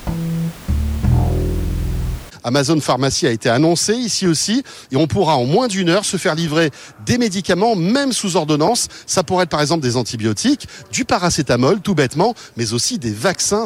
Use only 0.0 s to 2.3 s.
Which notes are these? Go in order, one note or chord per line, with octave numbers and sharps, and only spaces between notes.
E3
D1
E1 B1